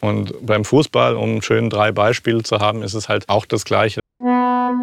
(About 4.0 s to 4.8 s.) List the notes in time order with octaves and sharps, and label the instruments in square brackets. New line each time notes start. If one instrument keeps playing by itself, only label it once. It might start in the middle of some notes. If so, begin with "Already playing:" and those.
[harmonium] B3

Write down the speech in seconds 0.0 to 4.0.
Und beim Fußball, um schön drei Beispiele zu haben, ist es halt auch das Gleiche.